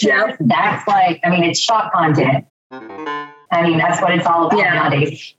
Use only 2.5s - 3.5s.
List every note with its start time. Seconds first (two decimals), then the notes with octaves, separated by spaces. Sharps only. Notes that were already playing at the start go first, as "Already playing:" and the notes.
2.72 C3
2.80 A2
2.89 G2
2.98 D#3
3.06 D3